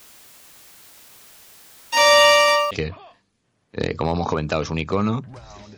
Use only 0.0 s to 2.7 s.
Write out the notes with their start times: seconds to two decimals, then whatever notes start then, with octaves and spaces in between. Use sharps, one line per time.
1.93 D5 A#5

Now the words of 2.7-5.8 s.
es que, eh, como hemos comentado, es un icono